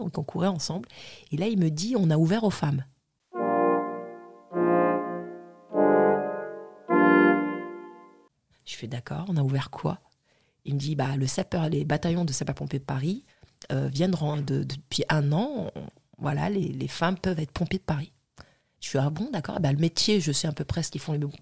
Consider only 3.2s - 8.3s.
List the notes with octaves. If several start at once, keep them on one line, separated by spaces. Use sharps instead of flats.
A#1 A#2 G3 A#3 F4
A#1 G#2 F3
G2 D3 F3 G#3
G2 F3 A#3 D4 F4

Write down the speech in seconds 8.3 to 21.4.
Je fais D'accord, on a ouvert quoi? Il me dit bah, Le sapeur, les bataillons de sapeurs-pompiers de Paris euh, viennent de, depuis un an. voilà, les, femmes peuvent être pompiers de Paris. Je suis Ah bon, d'accord. Bah, le métier, je sais à peu près ce qu'ils font les